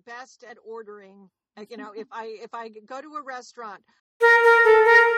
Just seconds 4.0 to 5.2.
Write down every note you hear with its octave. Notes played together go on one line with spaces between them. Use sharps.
A#4
A#4
A4
A#4